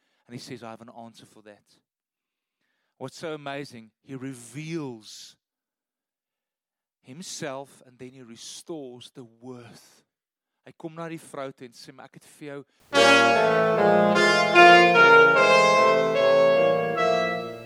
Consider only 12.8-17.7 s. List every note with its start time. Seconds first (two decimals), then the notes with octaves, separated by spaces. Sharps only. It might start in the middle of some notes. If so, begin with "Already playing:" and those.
12.94 A#2 G3 A#3 C#4
13.34 A2 E3 A3
13.74 A#2 F3 G#3
14.15 A2 E3 G#3 F4
14.55 A2 F3 A#3 F4
14.94 C#3 E3 G3 A#4
15.35 A2 E3 G#3 C5
15.76 C3 E3 A3
16.15 C3 E3 A3 C#5
16.55 A2 E3 G3 A#3
16.96 A2 F3 A#3 E5
17.36 A#2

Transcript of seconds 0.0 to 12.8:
and he says, I have an answer for that. What's so amazing, he reveals himself and then he restores the worth. Hy kom na die vrou toe en sê, "Ek het vir jou,